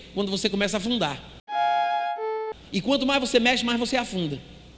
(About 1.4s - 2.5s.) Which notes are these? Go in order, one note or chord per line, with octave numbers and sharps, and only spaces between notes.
F5 G#5
A4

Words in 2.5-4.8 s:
E quanto mais você mexe, mais você afunda